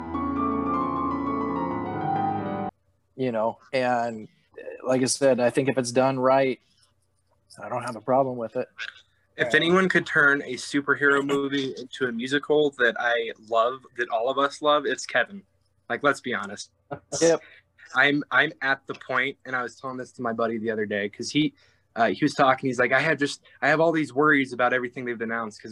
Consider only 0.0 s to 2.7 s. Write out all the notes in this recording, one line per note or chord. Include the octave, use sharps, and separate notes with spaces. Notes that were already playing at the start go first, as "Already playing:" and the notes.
Already playing: E2 B5
C#3 C#6
A3 D6
C#6
F3
D6
C6
E2 C#6
C#6
C#3
B5
A3 C#6
B5
F3
A#5
G#2 B5
F#5
D#3
G5
G#2 G5
G3
F#5